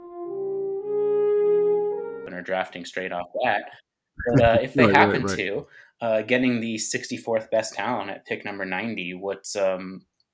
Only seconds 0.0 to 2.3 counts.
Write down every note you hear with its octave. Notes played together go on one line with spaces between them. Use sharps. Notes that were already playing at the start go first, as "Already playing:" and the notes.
Already playing: F4
C#3 E3 G3 G4
C#3 G3 C#4 G#4
C3 F3 G#3 C#4
C3 G3 C#4 A#4